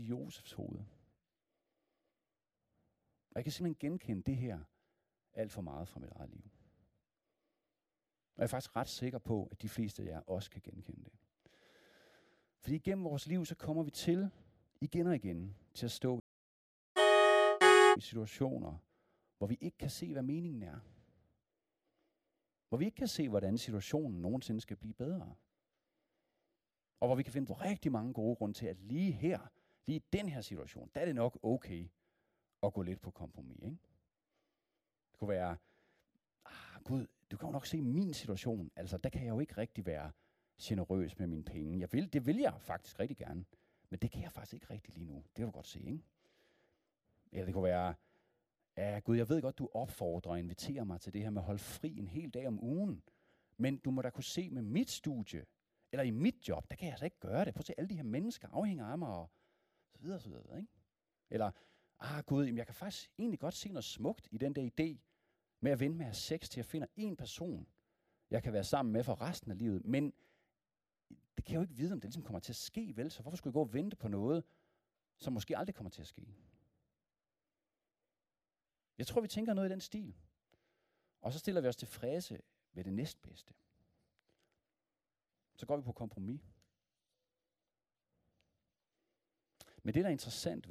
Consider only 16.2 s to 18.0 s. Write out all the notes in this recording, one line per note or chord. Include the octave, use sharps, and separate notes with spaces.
F#4 G#4 D#5
F#4 G#4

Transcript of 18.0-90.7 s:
i situationer, hvor vi ikke kan se, hvad meningen er. Hvor vi ikke kan se, hvordan situationen nogensinde skal blive bedre. Og hvor vi kan finde på rigtig mange gode grunde til, at lige her, lige i den her situation, der er det nok okay at gå lidt på kompromis. Ikke? Det kunne være, ah, Gud, du kan jo nok se min situation. Altså, der kan jeg jo ikke rigtig være generøs med mine penge. Jeg vil, det vil jeg faktisk rigtig gerne. Men det kan jeg faktisk ikke rigtig lige nu. Det kan du godt se, ikke? Eller det kunne være, ja Gud, jeg ved godt, du opfordrer og inviterer mig til det her med at holde fri en hel dag om ugen. Men du må da kunne se med mit studie, eller i mit job, der kan jeg altså ikke gøre det. Prøv at se, alle de her mennesker afhænger af mig, og så videre, så videre. Ikke? Eller, ah gud, jamen, jeg kan faktisk egentlig godt se noget smukt i den der idé med at vente med at have sex til at finde en person, jeg kan være sammen med for resten af livet. Men det kan jeg jo ikke vide, om det ligesom kommer til at ske, vel? Så hvorfor skulle jeg gå og vente på noget, som måske aldrig kommer til at ske? Jeg tror, vi tænker noget i den stil. Og så stiller vi os til fræse ved det næstbedste så går vi på kompromis. Men det, der er interessant